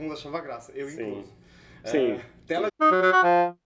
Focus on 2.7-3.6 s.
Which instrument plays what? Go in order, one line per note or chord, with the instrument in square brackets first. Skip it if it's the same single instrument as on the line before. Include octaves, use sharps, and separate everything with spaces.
[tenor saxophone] D#4
F#3
F#3
F#4
F3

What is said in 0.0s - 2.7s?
mundo achava graça, eu Sim. incluso. É, Sim. tela